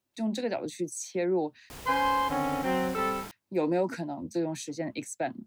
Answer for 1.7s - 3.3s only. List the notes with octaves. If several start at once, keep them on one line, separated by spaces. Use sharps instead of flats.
C#4 B4 C5 C6
D3 D#3 C4 C#4
F#3 C4
G3 C4 A4